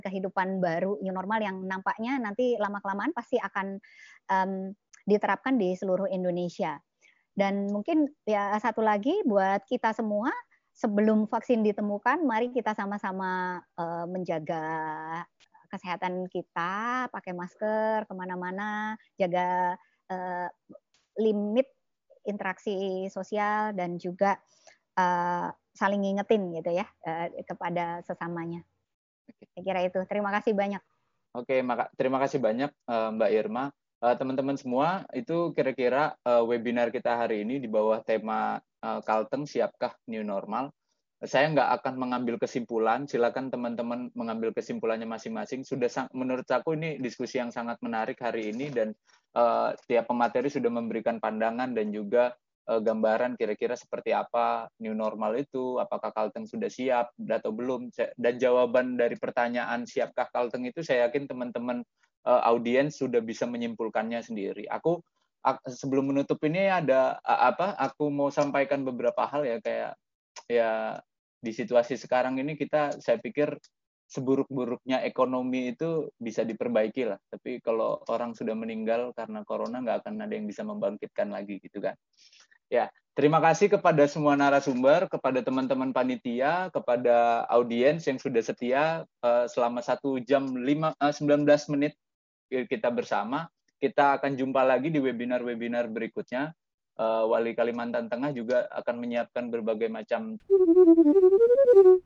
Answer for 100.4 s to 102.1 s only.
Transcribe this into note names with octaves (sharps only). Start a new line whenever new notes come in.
G4
F#4
E4
F#4
E4
E4
D4
G4
F#4
G4
A#4
B4
C#5
B4
G4
F#4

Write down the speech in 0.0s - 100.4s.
kehidupan baru new normal yang nampaknya nanti lama kelamaan pasti akan um, diterapkan di seluruh Indonesia. Dan mungkin ya satu lagi buat kita semua sebelum vaksin ditemukan, mari kita sama-sama uh, menjaga kesehatan kita, pakai masker ke mana-mana, jaga uh, limit interaksi sosial dan juga uh, saling ngingetin gitu ya uh, kepada sesamanya. Saya kira itu. Terima kasih banyak. Oke, maka, terima kasih banyak uh, Mbak Irma. Teman-teman uh, semua, itu kira-kira uh, webinar kita hari ini di bawah tema Kalteng siapkah new normal. Saya nggak akan mengambil kesimpulan, silakan teman-teman mengambil kesimpulannya masing-masing. Sudah menurut aku ini diskusi yang sangat menarik hari ini dan uh, tiap pemateri sudah memberikan pandangan dan juga uh, gambaran kira-kira seperti apa new normal itu, apakah Kalteng sudah siap atau belum. Dan jawaban dari pertanyaan siapkah Kalteng itu saya yakin teman-teman uh, audiens sudah bisa menyimpulkannya sendiri. Aku sebelum menutup ini ada apa aku mau sampaikan beberapa hal ya kayak ya di situasi sekarang ini kita saya pikir seburuk-buruknya ekonomi itu bisa diperbaiki lah. Tapi kalau orang sudah meninggal karena corona nggak akan ada yang bisa membangkitkan lagi gitu kan. Ya, terima kasih kepada semua narasumber, kepada teman-teman panitia, kepada audiens yang sudah setia uh, selama satu jam lima uh, 19 menit kita bersama. Kita akan jumpa lagi di webinar-webinar berikutnya. Uh, Wali Kalimantan Tengah juga akan menyiapkan berbagai macam